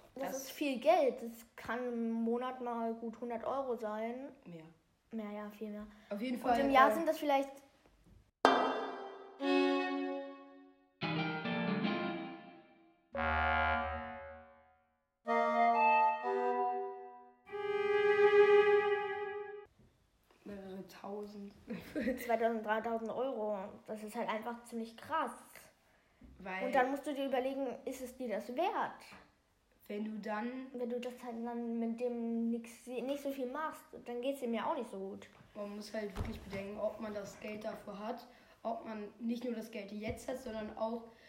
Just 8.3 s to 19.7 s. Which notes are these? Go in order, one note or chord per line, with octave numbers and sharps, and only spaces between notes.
G4
C#4 F#4
E3 G3 D#4 G#5
A#4 G5
F3 A#3 A4 D5
D3 F#3 G#3
C4 E4 F4 C5 D#5 G5
D#2 C#5 F#5
A#3 D#5 F5
D#5 A5
B3 G4
G4 G#4